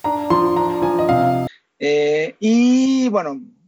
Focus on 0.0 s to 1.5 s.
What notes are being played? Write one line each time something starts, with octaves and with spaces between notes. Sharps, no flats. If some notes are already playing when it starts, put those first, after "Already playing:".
D4 A#5
F3 C6
D4 A#5
F3 G#5
D#5
C3 F5